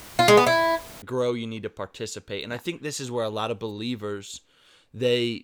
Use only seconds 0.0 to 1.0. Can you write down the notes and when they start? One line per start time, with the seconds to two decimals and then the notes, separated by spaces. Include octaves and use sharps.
0.19 F4
0.28 G#3
0.37 B3
0.47 E4